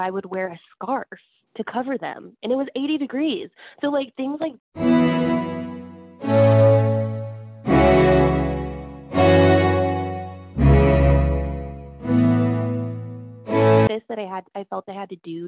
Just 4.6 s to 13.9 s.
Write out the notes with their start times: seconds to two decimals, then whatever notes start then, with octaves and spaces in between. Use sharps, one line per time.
4.76 F#2 E3 B3 E4
6.22 A2 A3 C#4
7.67 C#2 C#3 E3 C#4 F#4
9.12 F#2 E3 C#4 F#4
10.57 C#2 C#3 E3
12.03 A2 E3 B3
13.48 A2 E3 A3 C#4 E4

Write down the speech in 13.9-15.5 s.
this that i had i felt i had to do